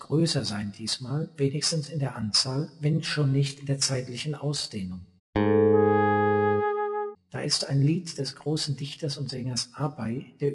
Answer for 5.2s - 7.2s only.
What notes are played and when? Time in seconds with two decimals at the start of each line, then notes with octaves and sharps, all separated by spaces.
5.36 G#2 A3 A4
5.74 G#4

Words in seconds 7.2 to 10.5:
Da ist ein Lied des großen Dichters und Sängers Abay, der